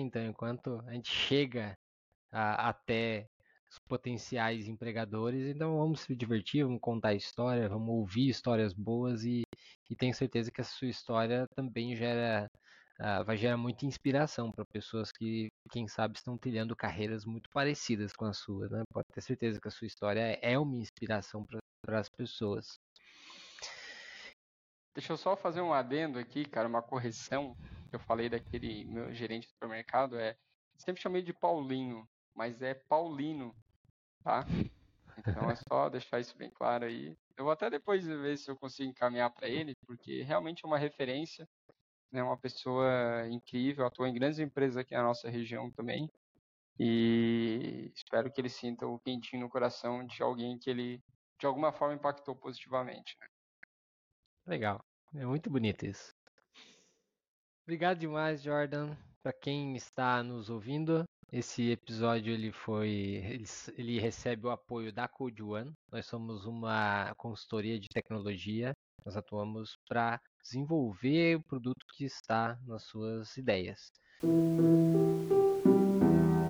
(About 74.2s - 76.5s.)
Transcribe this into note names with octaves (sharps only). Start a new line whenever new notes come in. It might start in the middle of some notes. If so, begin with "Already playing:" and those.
E3
E3
G4
G4
G3
E2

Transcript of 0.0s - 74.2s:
Então, enquanto a gente chega a, até os potenciais empregadores. Então vamos se divertir, vamos contar história, vamos ouvir histórias boas e, e tenho certeza que a sua história também gera uh, vai gerar muita inspiração para pessoas que, quem sabe, estão trilhando carreiras muito parecidas com a sua. Né? Pode ter certeza que a sua história é uma inspiração para as pessoas. Deixa eu só fazer um adendo aqui, cara, uma correção. Eu falei daquele meu gerente do supermercado, é sempre chamei de Paulinho, mas é Paulino, tá? Então é só deixar isso bem claro aí. Eu vou até depois ver se eu consigo encaminhar para ele, porque realmente é uma referência, né? Uma pessoa incrível, atua em grandes empresas aqui na nossa região também. E espero que ele sinta o quentinho no coração de alguém que ele de alguma forma impactou positivamente. Né? Legal, é muito bonito isso. Obrigado demais, Jordan. Para quem está nos ouvindo, esse episódio ele foi, ele, ele recebe o apoio da Code One. Nós somos uma consultoria de tecnologia. Nós atuamos para desenvolver o produto que está nas suas ideias.